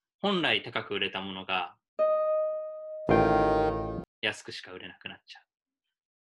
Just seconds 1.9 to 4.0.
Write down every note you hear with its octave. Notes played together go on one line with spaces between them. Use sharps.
D#5
A1 D#3 F4 G5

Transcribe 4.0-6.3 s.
安くしか売れなくなっちゃう。